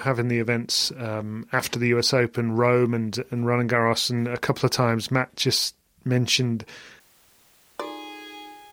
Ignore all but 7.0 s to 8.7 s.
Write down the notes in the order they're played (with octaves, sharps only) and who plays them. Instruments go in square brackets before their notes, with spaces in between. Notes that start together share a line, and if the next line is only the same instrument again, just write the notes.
[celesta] D#4 [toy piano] F4 F#4 A4 [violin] G#4 G#5 [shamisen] D5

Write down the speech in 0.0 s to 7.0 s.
having the events um, after the US Open, Rome and and Roland Garros, and a couple of times Matt just mentioned,